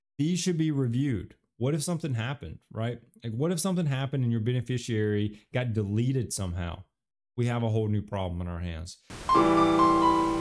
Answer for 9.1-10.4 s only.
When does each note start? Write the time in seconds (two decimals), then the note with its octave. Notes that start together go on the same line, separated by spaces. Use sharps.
9.29 C6
9.35 A2 E3 G3 D6
9.57 D6
9.79 C6
10.02 B5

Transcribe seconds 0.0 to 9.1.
These should be reviewed. What if something happened, right? Like, what if something happened and your beneficiary got deleted somehow? We have a whole new problem in our hands.